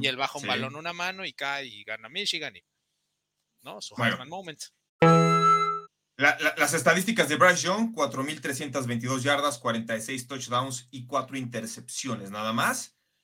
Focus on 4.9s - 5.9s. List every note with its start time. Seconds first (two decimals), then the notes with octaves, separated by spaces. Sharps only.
5.02 E3 G#4 E6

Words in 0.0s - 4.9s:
Y él baja un balón una mano y cae y gana Michigan y, ¿no? Su Heisman moment.